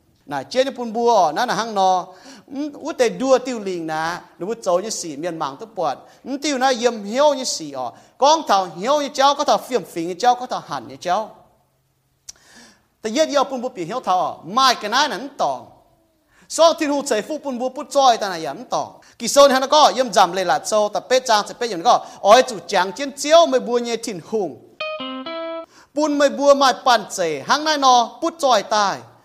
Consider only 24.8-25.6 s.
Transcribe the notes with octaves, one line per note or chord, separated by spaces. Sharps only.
D#5
C4
E4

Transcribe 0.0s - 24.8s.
น่ะเจียนปุ่นบัวนั่นน่ะหังนออุตแต่ดัวติวลิงนะหรือว่าโจยี่สี่เมียนมังตุปวดติวนะเยี่ยมเหี่ยวยี่สี่อ๋อกองเท่าเหี่ยวยี่เจ้าก็เท่าเฟียมฟิงยี่เจ้าก็เท่าหันยี่เจ้าแต่เยี่ยเยี่ยวปุ่นบัวปีเหี่ยวเท่าไม่กันนั้นนั่นตองซองที่หูใจฟูปุ่นบัวปุ่นจอยแต่ไหนยำตองกิโซนฮันก็เยี่ยมจำเลยละโซแต่เป็ดจางจะเป็ดอย่างก็อ้อยจู่จางเจียนเจียวไม่บัวเนี่ยถิ่นหุง